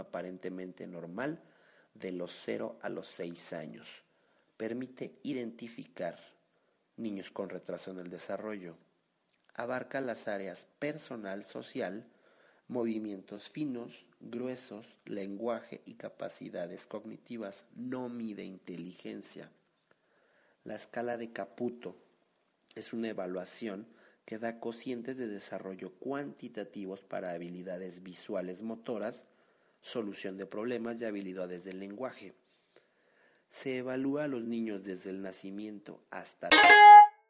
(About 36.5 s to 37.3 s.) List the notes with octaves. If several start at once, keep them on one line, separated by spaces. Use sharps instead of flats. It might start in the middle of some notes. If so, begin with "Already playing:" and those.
D#4
G#4
F4
G#4